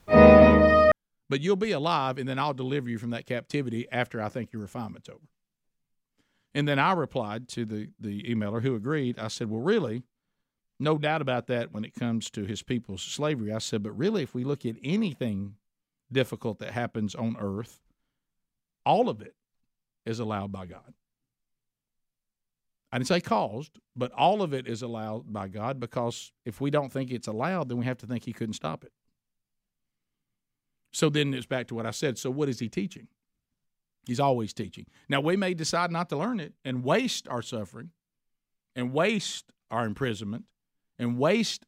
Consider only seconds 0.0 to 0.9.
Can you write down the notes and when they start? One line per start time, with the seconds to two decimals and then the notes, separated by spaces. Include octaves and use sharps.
0.11 D#2 D#3 G#3 B3 D#5
0.60 D#5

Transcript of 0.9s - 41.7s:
but you'll be alive, and then I'll deliver you from that captivity after I think your refinement's over. And then I replied to the the emailer who agreed. I said, "Well, really, no doubt about that when it comes to his people's slavery." I said, "But really, if we look at anything difficult that happens on earth, all of it is allowed by God." I didn't say caused, but all of it is allowed by God because if we don't think it's allowed, then we have to think He couldn't stop it. So then it's back to what I said. So what is He teaching? He's always teaching. Now we may decide not to learn it and waste our suffering and waste our imprisonment and waste